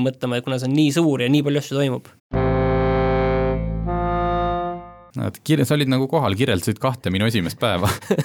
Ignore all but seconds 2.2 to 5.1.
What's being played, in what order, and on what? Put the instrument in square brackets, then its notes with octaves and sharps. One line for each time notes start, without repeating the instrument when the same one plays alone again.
[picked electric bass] A1 [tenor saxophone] C3
[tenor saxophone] F3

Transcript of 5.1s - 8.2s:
no et kirja, sa olid nagu kohal, kirjeldasid kahte minu esimest päeva